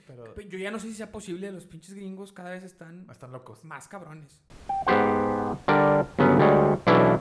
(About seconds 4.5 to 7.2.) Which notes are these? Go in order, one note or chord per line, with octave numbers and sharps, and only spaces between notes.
G5
G#2 B3 G4 C5 F#5
D3 G3 A#4 D5
G1 C#3 F#3 B3 C#4
D2 G3 G#3 C#5
B1 B2 E3 C#4 D4 E4